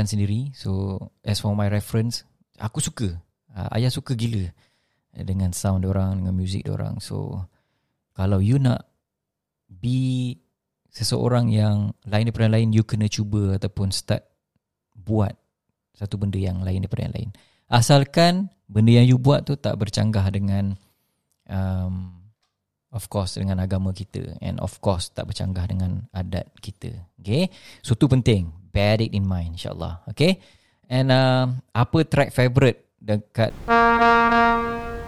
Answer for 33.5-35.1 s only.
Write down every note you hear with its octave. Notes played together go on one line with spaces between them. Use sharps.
A#3
A#3
A#3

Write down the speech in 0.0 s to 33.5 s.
sendiri. So as for my reference aku suka. Uh, ayah suka gila dengan sound orang dengan music orang. So kalau you nak be seseorang yang lain daripada yang lain you kena cuba ataupun start buat satu benda yang lain daripada yang lain. Asalkan benda yang you buat tu tak bercanggah dengan um, of course dengan agama kita. And of course tak bercanggah dengan adat kita. Okay? So tu penting. Bear it in mind insyaallah. Okay? And uh, apa track favorite dekat